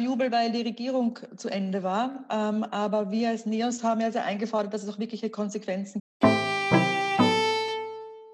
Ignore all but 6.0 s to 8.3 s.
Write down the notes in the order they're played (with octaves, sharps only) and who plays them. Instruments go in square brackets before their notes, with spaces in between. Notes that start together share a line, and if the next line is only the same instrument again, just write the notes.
[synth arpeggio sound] A2 E3 A3 C4 [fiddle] G4
[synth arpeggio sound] C3 D#3 F#3 C4 E4
[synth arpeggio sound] A2 F#3 B3 D#4 [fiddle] A4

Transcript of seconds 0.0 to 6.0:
Jubel, weil die Regierung zu Ende war. Ähm, aber wir als NEOS haben ja sehr eingefordert, dass es auch wirkliche Konsequenzen